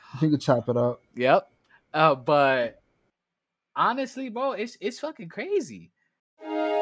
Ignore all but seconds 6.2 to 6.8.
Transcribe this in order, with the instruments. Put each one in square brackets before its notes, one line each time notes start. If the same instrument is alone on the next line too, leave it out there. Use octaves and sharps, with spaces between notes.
[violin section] D#4 G#4 F5